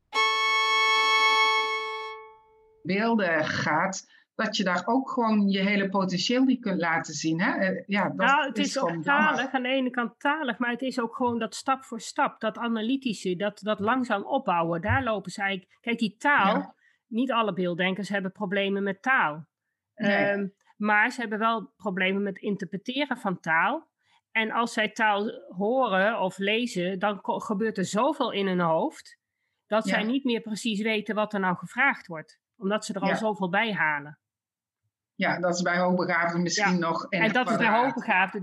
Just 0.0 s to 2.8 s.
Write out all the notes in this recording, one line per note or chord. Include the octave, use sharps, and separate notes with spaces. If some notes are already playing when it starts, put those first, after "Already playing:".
A4 C#6